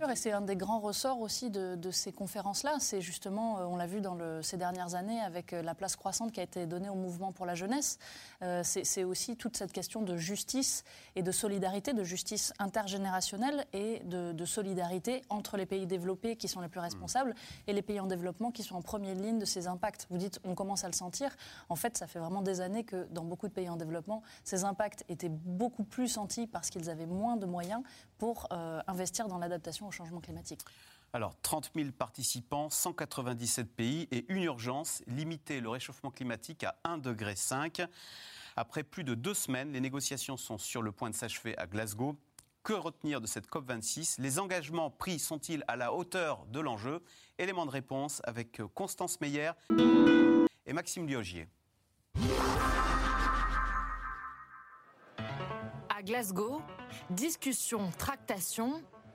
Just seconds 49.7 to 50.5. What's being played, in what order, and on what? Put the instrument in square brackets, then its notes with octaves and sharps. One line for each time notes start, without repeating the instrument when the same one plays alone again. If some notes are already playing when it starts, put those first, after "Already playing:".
Already playing: [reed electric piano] G#3 A#3 [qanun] E4
[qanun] B3
[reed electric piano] C4 D4
[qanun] B4